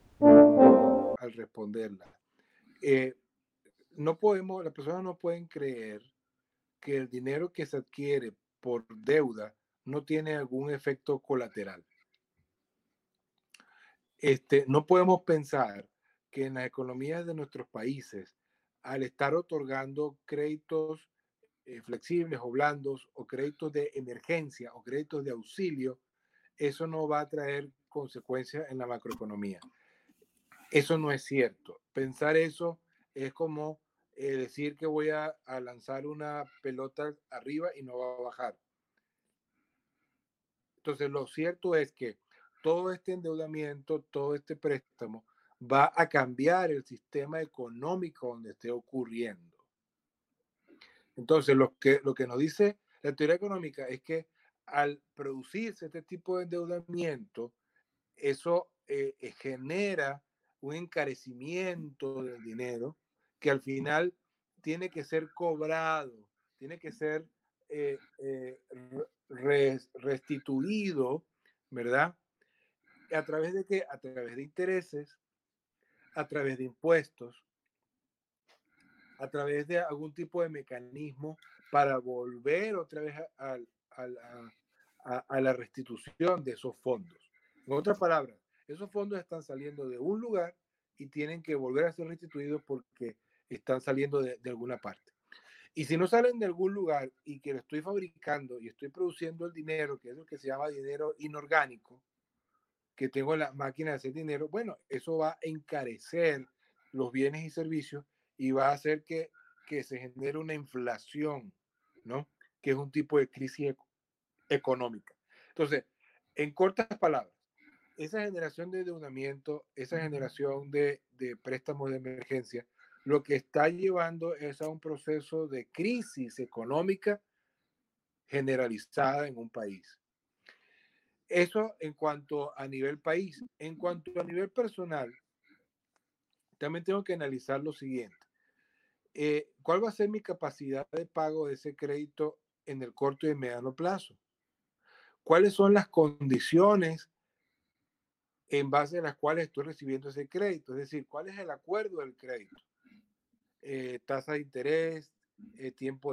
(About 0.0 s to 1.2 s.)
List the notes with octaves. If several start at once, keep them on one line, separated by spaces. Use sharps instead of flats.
A#2 A3 D4
A2 G3 A#3 C4